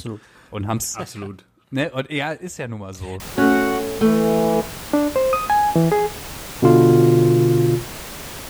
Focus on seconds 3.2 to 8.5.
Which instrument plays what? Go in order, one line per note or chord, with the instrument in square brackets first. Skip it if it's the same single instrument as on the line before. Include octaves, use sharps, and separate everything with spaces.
[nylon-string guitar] A3 C#4 [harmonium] F#4 F#5
[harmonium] E3 [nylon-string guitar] A3
[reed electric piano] D4
C5
D#6
G#5
E3
G#4
[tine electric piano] B2 D3 F4